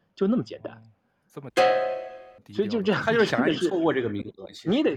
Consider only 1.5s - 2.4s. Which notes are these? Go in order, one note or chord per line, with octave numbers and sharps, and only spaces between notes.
C5 C#5 D#5 E5 F#5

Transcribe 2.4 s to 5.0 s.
低，所以就这样，他就是想让你错过这个名额，你得。